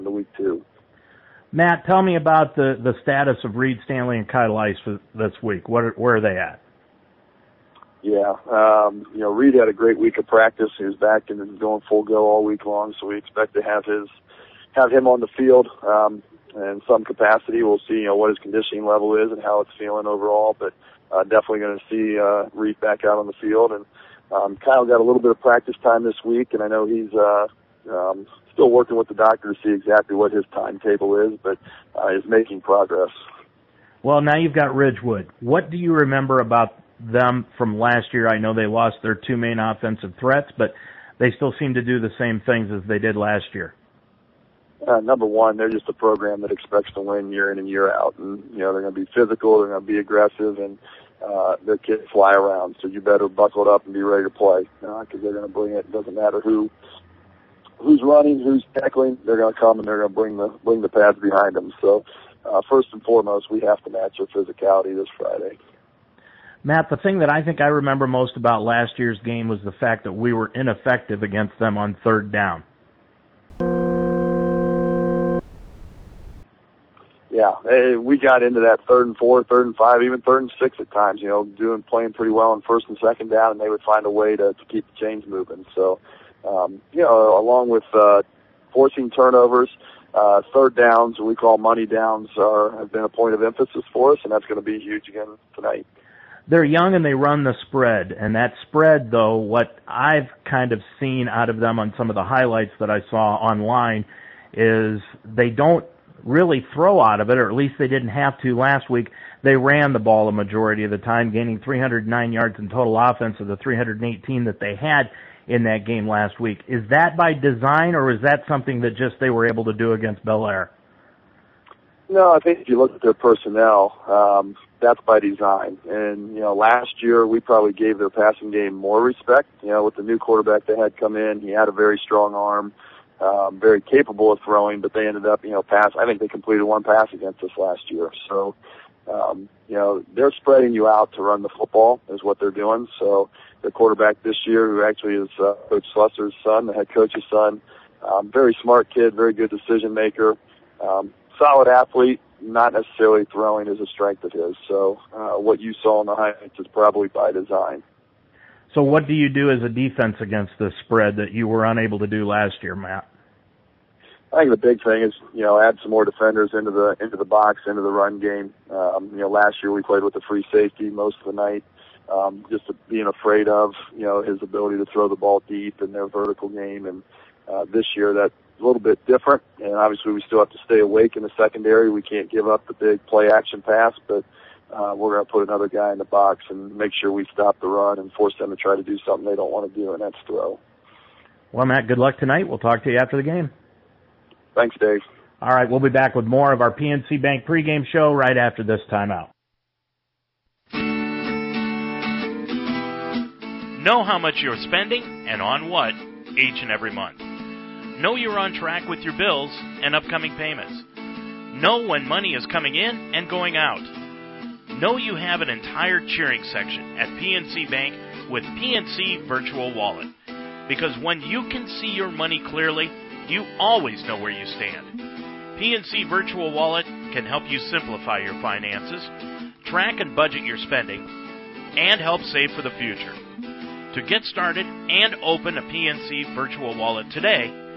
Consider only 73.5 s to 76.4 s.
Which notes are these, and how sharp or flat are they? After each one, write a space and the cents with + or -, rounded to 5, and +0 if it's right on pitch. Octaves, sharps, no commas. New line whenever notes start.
F3 +0 B3 -40 C5 +0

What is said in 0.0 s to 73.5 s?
to week two. Matt, tell me about the, the status of Reed Stanley and Kyle Ice for this week. What are, where are they at? Yeah, um, you know, Reed had a great week of practice. He was back and going full go all week long, so we expect to have his have him on the field um, in some capacity. We'll see, you know, what his conditioning level is and how it's feeling overall, but uh, definitely going to see uh, Reed back out on the field. And um, Kyle got a little bit of practice time this week, and I know he's uh, um, still working with the doctor to see exactly what his timetable is, but uh, is making progress. Well, now you've got Ridgewood. What do you remember about them from last year? I know they lost their two main offensive threats, but they still seem to do the same things as they did last year. Uh, number one, they're just a program that expects to win year in and year out, and you know they're going to be physical, they're going to be aggressive, and uh, their kids fly around. So you better buckle it up and be ready to play because uh, they're going to bring it. It doesn't matter who who's running, who's tackling. They're going to come and they're going to bring the bring the pads behind them. So uh, first and foremost, we have to match their physicality this Friday. Matt, the thing that I think I remember most about last year's game was the fact that we were ineffective against them on third down